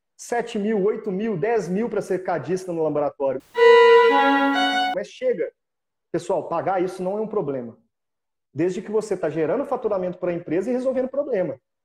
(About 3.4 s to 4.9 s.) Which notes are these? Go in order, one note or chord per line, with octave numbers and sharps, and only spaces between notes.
A#4 B4
C#4
F#5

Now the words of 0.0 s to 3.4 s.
7 mil, 8 mil, 10 mil para ser cadista no laboratório.